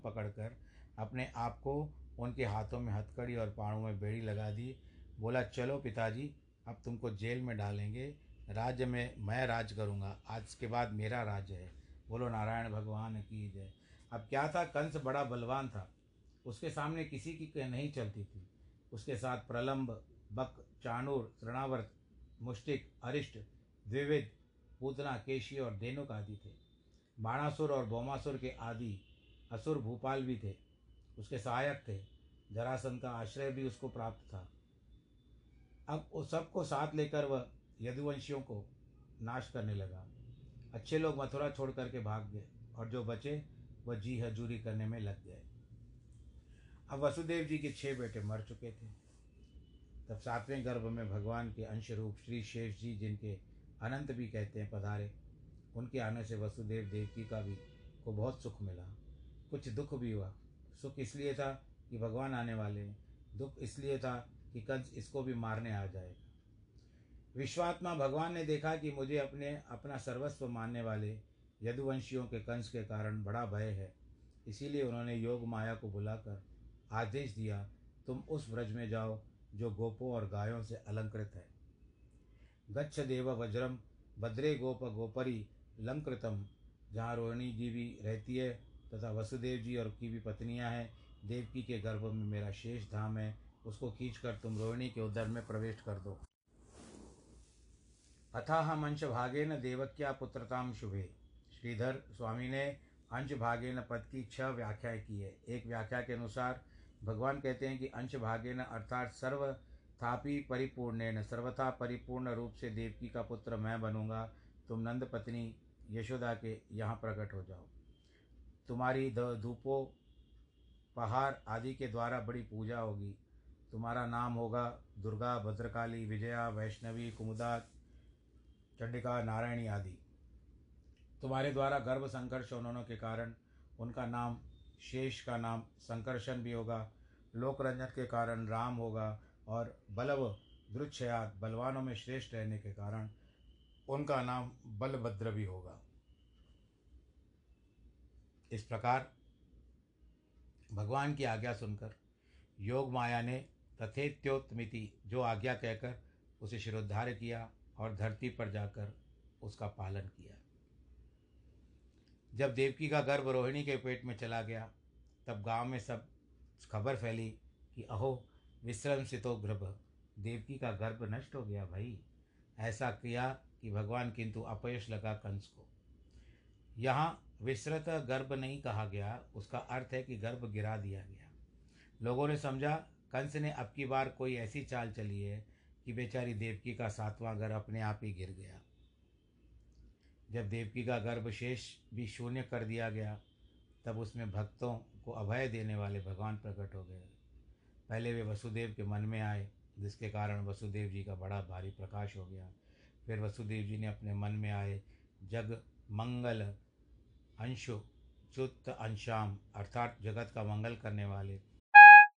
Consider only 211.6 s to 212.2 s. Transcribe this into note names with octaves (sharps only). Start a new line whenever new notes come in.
G#5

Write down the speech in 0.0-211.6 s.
पकड़कर अपने आप को उनके हाथों में हथकड़ी और पाँव में बेड़ी लगा दी। बोला, चलो पिताजी, अब तुमको जेल में डालेंगे। राज्य में मैं राज करूँगा। आज के बाद मेरा राज्य है। बोलो, नारायण भगवान की जय। अब क्या था? कंस बड़ा बलवान था। उसके सामने किसी की नहीं चलती थी। उसके साथ प्रलंब बक, चाणूर तृणावर्त मुष्टिक, अरिष्ट द्विविद पूतना, केशी और देनुक आदि थे। बाणासुर और बोमासुर के आदि असुर भूपाल भी थे। उसके सहायक थे। जरासन का आश्रय भी उसको प्राप्त था। अब उस सबको साथ लेकर वह यदुवंशियों को नाश करने लगा। अच्छे लोग मथुरा छोड़ करके भाग गए और जो बचे, वह जी हजूरी करने में लग गए। अब वसुदेव जी के छह बेटे मर चुके थे। तब सातवें गर्भ में भगवान के अंश रूप श्री शेष जी, जिनके अनंत भी कहते हैं पधारे, उनके आने से वसुदेव देवकी का भी को बहुत सुख मिला। कुछ दुख भी हुआ। सुख इसलिए था कि भगवान आने वाले हैं। दुख इसलिए था कि कंस इसको भी मारने आ जाएगा। विश्वात्मा भगवान ने देखा कि मुझे अपने, अपना सर्वस्व मानने वाले यदुवंशियों के कंस के कारण बड़ा भय है। इसीलिए उन्होंने योग माया को बुलाकर आदेश दिया, तुम उस व्रज में जाओ जो गोपों और गायों से अलंकृत है। गच्छ देव वज्रम, भद्रे गोप गोपरी, लंकृतम, जहाँ रोहिणी जी भी रहती है तथा वसुदेव जी और की भी पत्नियाँ हैं, देवकी के गर्भ में मेरा शेष धाम है, उसको खींचकर तुम रोहिणी के उदर में प्रवेश कर दो। अथाह अंश भागेन देवक्या पुत्रताम शुभे। श्रीधर स्वामी ने अंश भागेन पद की छह व्याख्याएँ की है। एक व्याख्या के अनुसार भगवान कहते हैं कि अंश भागेन अर्थात सर्वथापि परिपूर्ण सर्वथा परिपूर्ण रूप से देवकी का पुत्र मैं बनूँगा, तुम नंद पत्नी यशोदा के यहाँ प्रकट हो जाओ। तुम्हारी धूपों, पहाड़ आदि के द्वारा बड़ी पूजा होगी। तुम्हारा नाम होगा दुर्गा, भद्रकाली, विजया, वैष्णवी, कुमुदा, चंडिका, नारायणी आदि। तुम्हारे द्वारा गर्भ संघर्ष होने के कारण उनका नाम शेष का नाम संकर्षण भी होगा, लोकरंजन के कारण राम होगा और बलव दृक्षयात बलवानों में श्रेष्ठ रहने के कारण उनका नाम बलभद्र भी होगा। इस प्रकार भगवान की आज्ञा सुनकर योग माया ने तथेत्योत्मिति जो आज्ञा कहकर उसे शिरोद्धार किया और धरती पर जाकर उसका पालन किया। जब देवकी का गर्भ रोहिणी के पेट में चला गया, तब गाँव में सब खबर फैली कि अहो, विश्रम से तो गर्भ, देवकी का गर्भ नष्ट हो गया भाई। ऐसा किया कि भगवान किंतु अपयश लगा कंस को। यहाँ विस्तृत गर्भ नहीं कहा गया, उसका अर्थ है कि गर्भ गिरा दिया गया। लोगों ने समझा, कंस ने अब की बार कोई ऐसी चाल चली है कि बेचारी देवकी का सातवां गर्भ अपने आप ही गिर गया। जब देवकी का गर्भ शेष भी शून्य कर दिया गया, तब उसमें भक्तों को अभय देने वाले भगवान प्रकट हो गए। पहले वे वसुदेव के मन में आए, जिसके कारण वसुदेव जी का बड़ा भारी प्रकाश हो गया। फिर वसुदेव जी ने अपने मन में आए, जग मंगल अंशु चुत अंशाम, अर्थात जगत का मंगल करने वाले